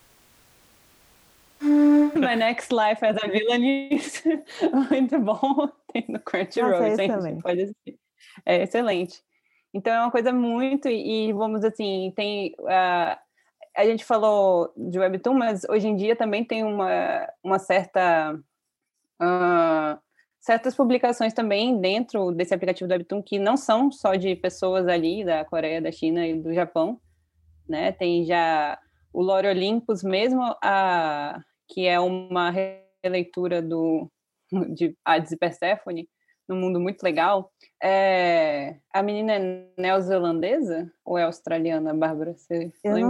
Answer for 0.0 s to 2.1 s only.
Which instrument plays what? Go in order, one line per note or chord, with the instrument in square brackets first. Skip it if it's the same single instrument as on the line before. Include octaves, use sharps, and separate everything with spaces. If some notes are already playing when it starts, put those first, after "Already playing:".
[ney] D4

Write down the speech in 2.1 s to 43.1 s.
My Next Life as a Villainess. Muito bom. Tem no Crunchyroll, é gente. Pode assistir. É excelente. Então é uma coisa muito. E vamos assim, tem. Uh, a gente falou de Webtoon, mas hoje em dia também tem uma, uma certa. Uh, certas publicações também dentro desse aplicativo do Webtoon que não são só de pessoas ali da Coreia, da China e do Japão, né? Tem já o Lore Olympus, mesmo a que é uma releitura do de Hades e Persephone, num mundo muito legal. É, a menina é neozelandesa ou é australiana, Bárbara? Você Eu lembra?